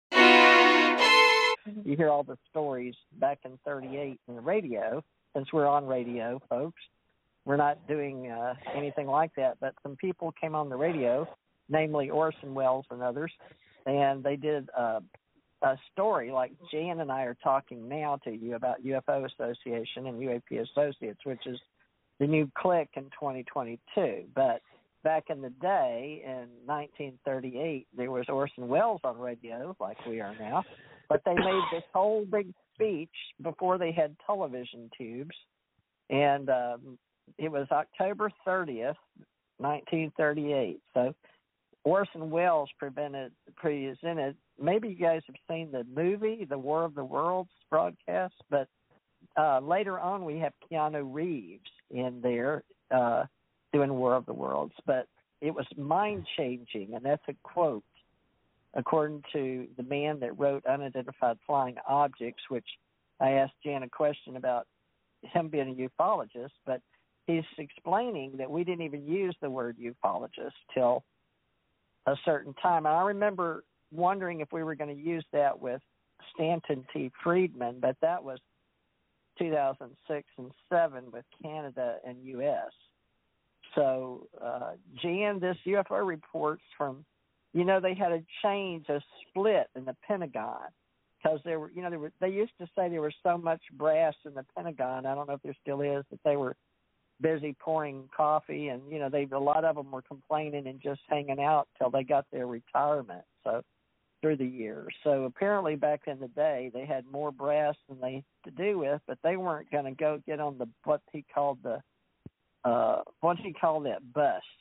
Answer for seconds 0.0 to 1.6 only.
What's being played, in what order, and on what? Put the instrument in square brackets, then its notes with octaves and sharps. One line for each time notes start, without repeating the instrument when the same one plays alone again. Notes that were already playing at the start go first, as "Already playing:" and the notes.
[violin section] B3 D#4 F4 F#4
A4 B4 C6 E6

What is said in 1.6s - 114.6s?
Mm-hmm. You hear all the stories back in '38 in the radio. Since we're on radio, folks, we're not doing uh, anything like that. But some people came on the radio, namely Orson Welles and others, and they did uh, a story like Jan and I are talking now to you about UFO Association and UAP Associates, which is the new clique in 2022. But back in the day, in 1938, there was Orson Welles on radio, like we are now, but they made this whole big speech before they had television tubes, and um, it was October 30th, 1938. So Orson Welles prevented, presented. Maybe you guys have seen the movie, The War of the Worlds broadcast, but uh, later on we have Keanu Reeves in there uh, doing War of the Worlds. But it was mind changing, and that's a quote according to the man that wrote Unidentified Flying Objects, which I asked Jan a question about him being a ufologist, but he's explaining that we didn't even use the word ufologist till a certain time. And I remember wondering if we were going to use that with Stanton T. Friedman, but that was 2006 and 7 with Canada and U.S. So, uh, Jan, this UFO reports from, you know, they had a change, a split in the Pentagon because there were, you know, there were, they used to say there was so much brass in the Pentagon. I don't know if there still is, but they were busy pouring coffee and you know they a lot of them were complaining and just hanging out till they got their retirement so through the years. So apparently back in the day they had more brass than they to do with but they weren't going to go get on the what he called the uh what he called that bus.